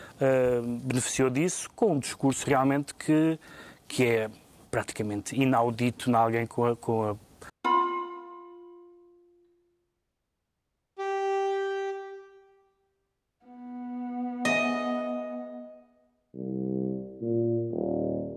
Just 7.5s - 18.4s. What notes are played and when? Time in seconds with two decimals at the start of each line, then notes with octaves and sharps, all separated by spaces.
7.64 F4 B5
10.98 G4
13.45 B3
14.45 G#4 D#5 E5 G#5
16.35 C2
17.22 A#2
17.72 D#1